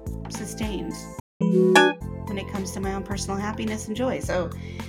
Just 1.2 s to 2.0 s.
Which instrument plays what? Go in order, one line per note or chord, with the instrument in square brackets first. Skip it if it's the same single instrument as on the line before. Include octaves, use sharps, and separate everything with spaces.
[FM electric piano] F3 G#3 B4
[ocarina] F#4
[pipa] D4 G#5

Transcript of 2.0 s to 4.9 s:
when it comes to my own personal happiness and joy. So